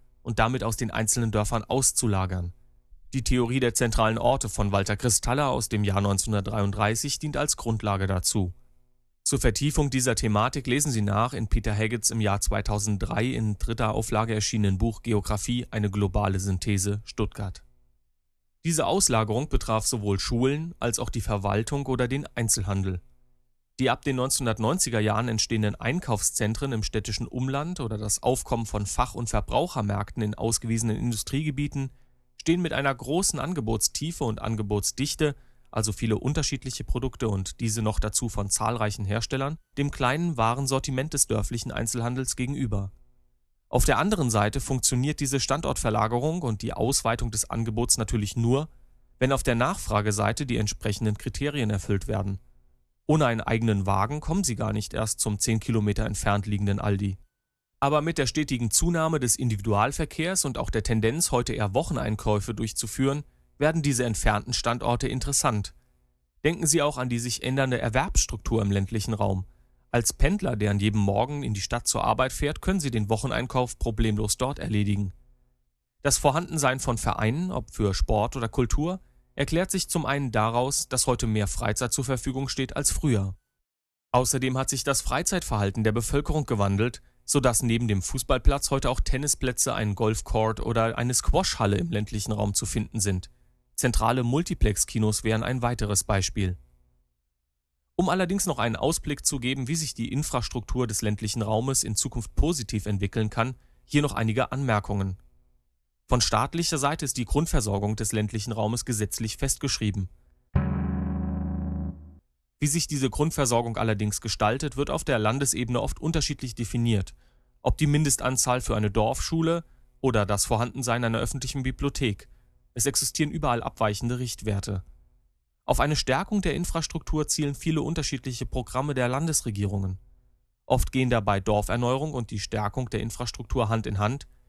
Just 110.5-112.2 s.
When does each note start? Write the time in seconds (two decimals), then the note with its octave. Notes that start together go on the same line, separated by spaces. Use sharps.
110.55 D#2 C#3 F#3 G#3